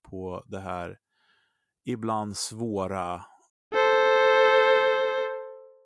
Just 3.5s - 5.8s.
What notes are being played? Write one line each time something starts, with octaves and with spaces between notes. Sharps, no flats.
A4 C5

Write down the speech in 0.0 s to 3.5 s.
på det här ibland svåra